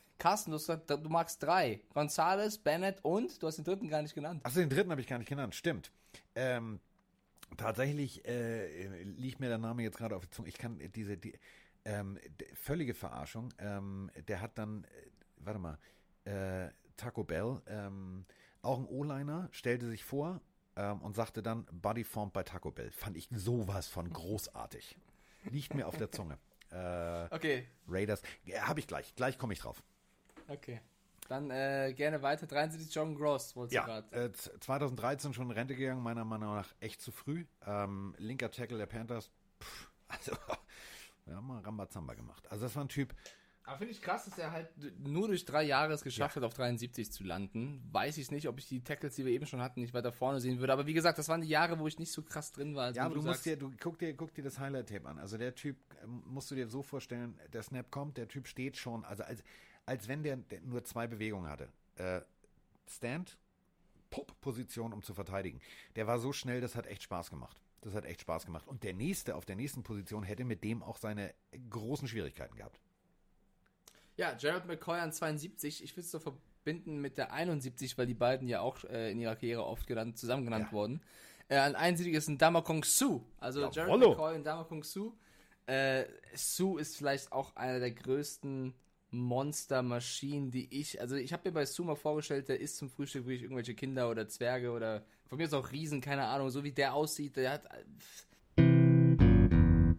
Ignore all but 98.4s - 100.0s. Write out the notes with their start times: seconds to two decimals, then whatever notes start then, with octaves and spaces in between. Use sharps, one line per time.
98.58 C3 E3
99.19 G#1 F#2 A#2
99.51 F#1 E2